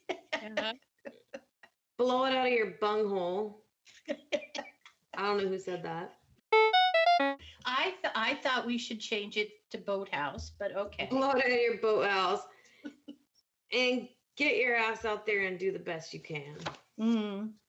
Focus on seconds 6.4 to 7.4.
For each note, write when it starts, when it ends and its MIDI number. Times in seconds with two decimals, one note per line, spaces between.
6.53 6.68 69
6.73 6.88 78
6.94 7.03 76
7.07 7.16 77
7.20 7.30 61